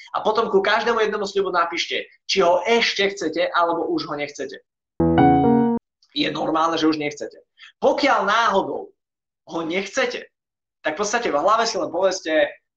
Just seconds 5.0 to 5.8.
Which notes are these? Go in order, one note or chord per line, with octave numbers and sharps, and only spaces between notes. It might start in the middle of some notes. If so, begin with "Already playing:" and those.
Already playing: E2
C#3 F#5
A#3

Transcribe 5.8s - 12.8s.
Je normálne, že už nechcete. Pokiaľ náhodou ho nechcete, tak v podstate v hlave si len povedzte,